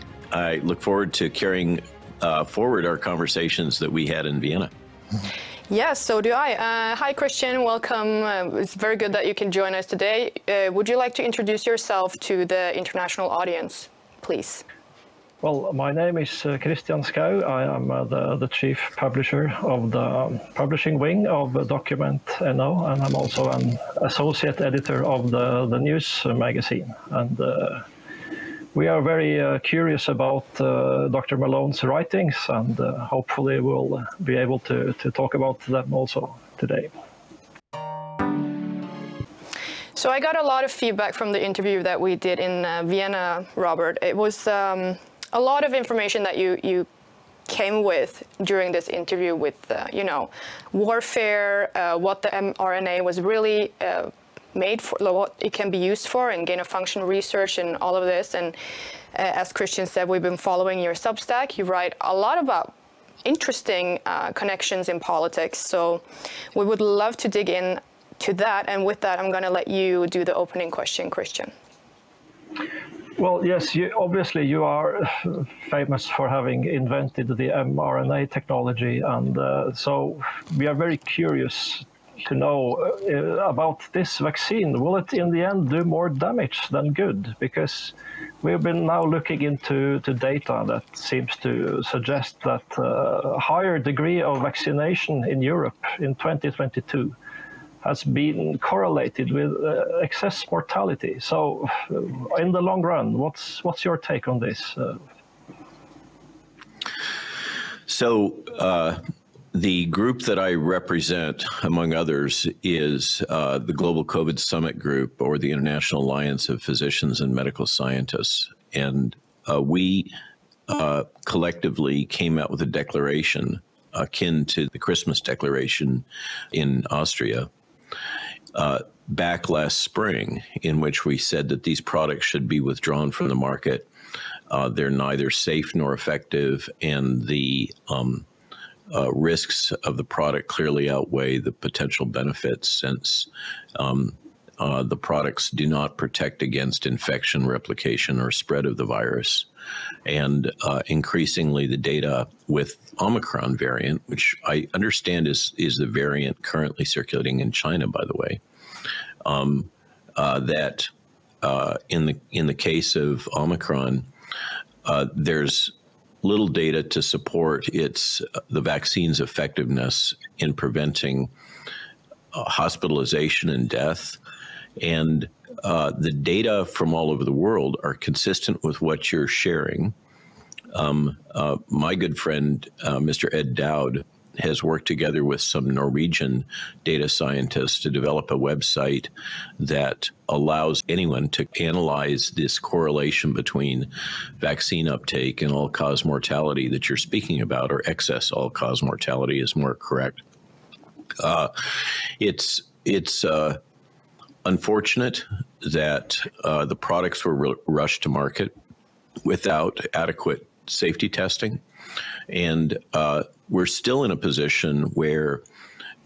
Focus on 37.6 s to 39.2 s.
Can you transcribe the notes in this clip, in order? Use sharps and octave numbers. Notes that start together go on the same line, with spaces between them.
D#3 D5 A#5
D3 F#3 G3 A3 B3 D4
F3 G#4 C#5 C6